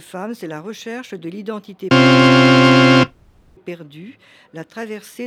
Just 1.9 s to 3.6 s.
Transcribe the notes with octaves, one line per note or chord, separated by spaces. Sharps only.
C3 C4 C#4 F4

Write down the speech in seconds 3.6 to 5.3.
perdue, la traversée